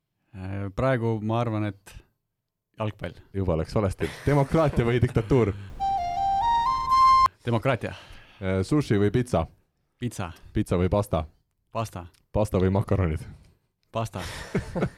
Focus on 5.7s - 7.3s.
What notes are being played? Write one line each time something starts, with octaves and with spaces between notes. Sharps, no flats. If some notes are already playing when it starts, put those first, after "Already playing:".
G5
F5
G5
A#5
C6
C6